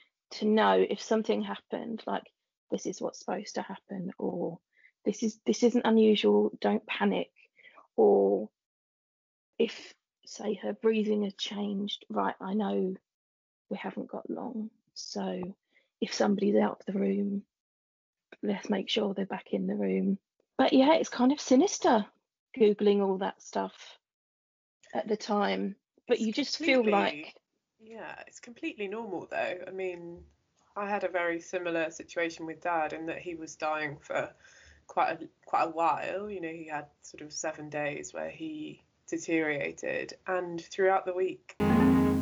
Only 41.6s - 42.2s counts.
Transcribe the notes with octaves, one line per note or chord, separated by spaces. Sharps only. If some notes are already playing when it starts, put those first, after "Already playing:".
Already playing: F2 D#3 G#3
A#3
C4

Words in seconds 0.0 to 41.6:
to know if something happened, like this is what's supposed to happen, or this is this isn't unusual, don't panic, or if say her breathing has changed, right, I know we haven't got long. So if somebody's out of the room, let's make sure they're back in the room. But yeah, it's kind of sinister googling all that stuff at the time. But you just feel like yeah, it's completely normal though. I mean, I had a very similar situation with dad in that he was dying for quite a quite a while. You know, he had sort of seven days where he deteriorated, and throughout the week,